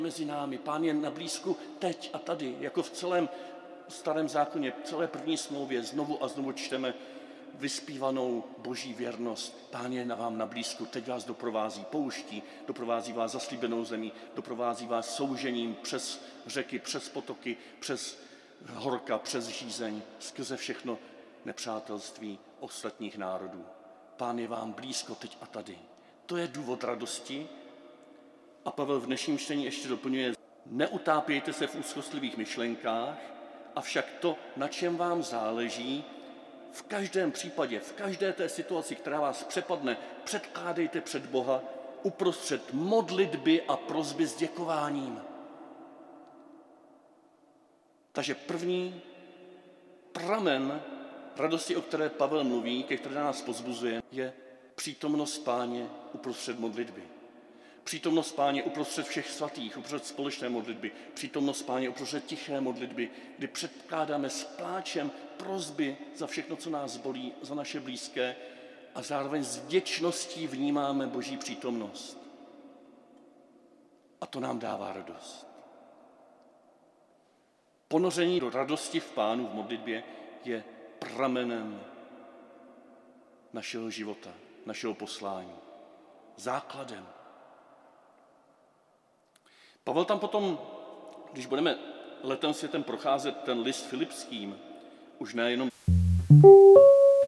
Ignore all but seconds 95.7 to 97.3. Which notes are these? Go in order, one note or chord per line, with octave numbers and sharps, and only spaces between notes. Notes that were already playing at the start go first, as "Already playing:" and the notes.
F2
D3
G4
C#5